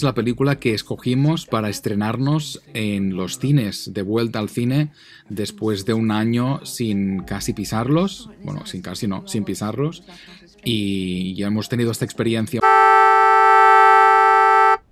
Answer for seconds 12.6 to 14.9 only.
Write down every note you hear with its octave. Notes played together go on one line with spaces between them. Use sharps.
G4 A4